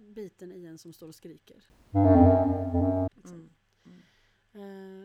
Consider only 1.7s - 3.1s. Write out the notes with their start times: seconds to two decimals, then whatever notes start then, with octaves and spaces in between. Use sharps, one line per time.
1.95 G2
2.05 F#2
2.15 F2
2.25 F#2
2.73 F2
2.81 F#2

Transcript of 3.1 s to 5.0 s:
Liksom. Mm. Mm.